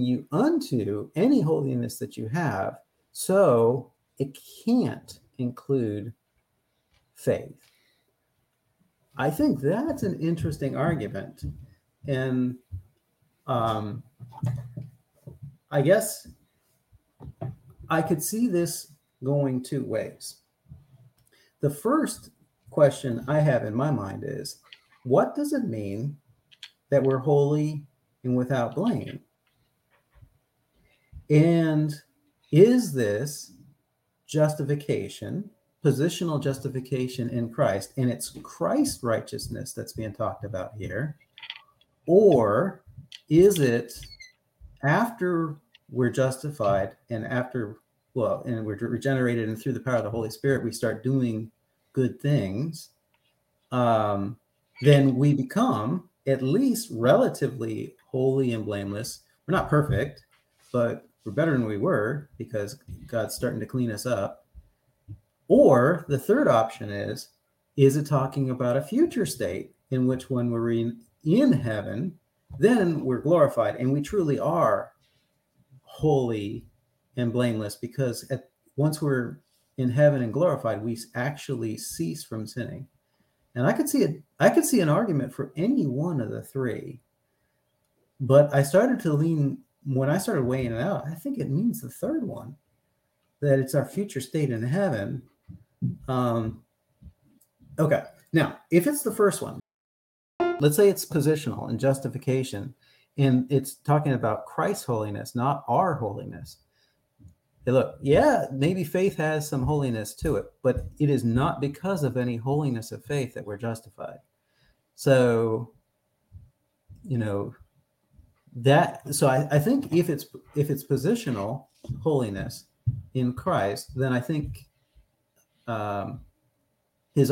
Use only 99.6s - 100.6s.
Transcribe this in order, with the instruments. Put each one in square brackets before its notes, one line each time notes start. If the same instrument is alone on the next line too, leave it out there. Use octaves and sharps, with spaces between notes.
[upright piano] F4